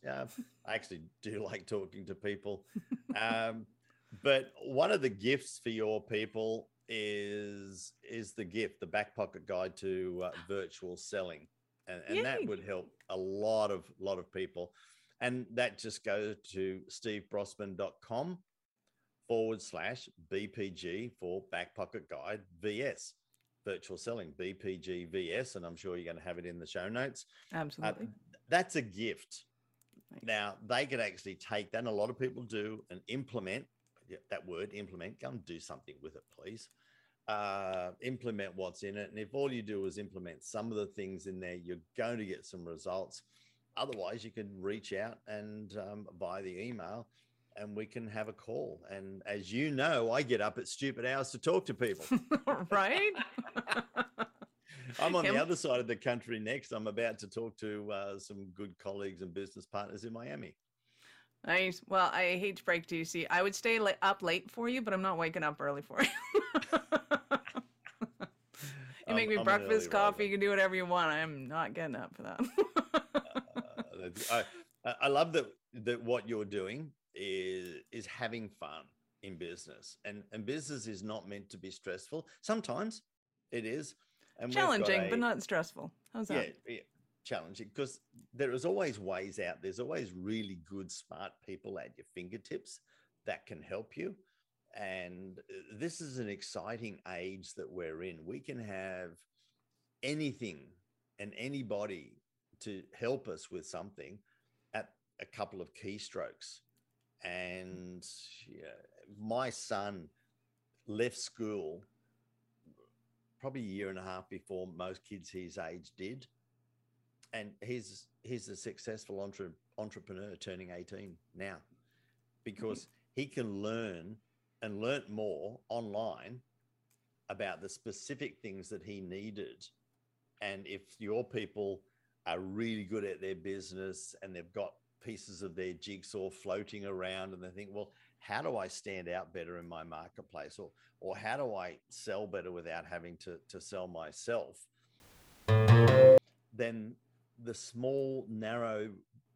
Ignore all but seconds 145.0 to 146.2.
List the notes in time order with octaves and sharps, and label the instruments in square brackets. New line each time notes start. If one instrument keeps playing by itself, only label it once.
[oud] A2
A#2
C3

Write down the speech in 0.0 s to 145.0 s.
Yeah, I actually do like talking to people. Um, but one of the gifts for your people is is the gift, the back pocket guide to uh, virtual selling, and, and that would help a lot of lot of people. And that just goes to stevebrossman.com forward slash BPG for back pocket guide VS virtual selling BPG VS, and I'm sure you're going to have it in the show notes. Absolutely. Uh, that's a gift. Nice. Now they could actually take that, and a lot of people do, and implement that word implement. Go and do something with it, please. Uh, implement what's in it, and if all you do is implement some of the things in there, you're going to get some results. Otherwise, you can reach out and um, via the email, and we can have a call. And as you know, I get up at stupid hours to talk to people. right? I'm on Him- the other side of the country next. I'm about to talk to uh, some good colleagues and business partners in Miami. Nice. Well, I hate to break to you. See, I would stay up late for you, but I'm not waking up early for you. you I'm- make me I'm breakfast, coffee, you can do whatever you want. I'm not getting up for that. Uh, I, I love that that what you're doing is is having fun in business, and and business is not meant to be stressful. Sometimes it is, and Challenging, a- but not stressful. How's that? yeah, yeah, challenging because there is always ways out. There's always really good, smart people at your fingertips that can help you. And uh, this is an exciting age that we're in. We can have anything and anybody to help us with something at a couple of keystrokes. And yeah, my son left school probably a year and a half before most kids his age did. And he's he's a successful entre- entrepreneur turning 18 now because he can learn and learnt more online about the specific things that he needed. And if your people are really good at their business and they've got pieces of their jigsaw floating around and they think, well, how do I stand out better in my marketplace? Or or how do I sell better without having to, to sell myself?